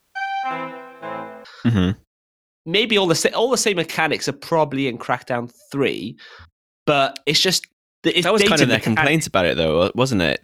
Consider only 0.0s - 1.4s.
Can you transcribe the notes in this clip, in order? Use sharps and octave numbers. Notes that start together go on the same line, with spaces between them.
G5
E3 C4
A2 E3 C4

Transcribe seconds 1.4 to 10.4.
hmm maybe all the sa- all the same mechanics are probably in Crackdown Three, but it's just it's That was kind of their mechanic- complaint about it, though, wasn't it?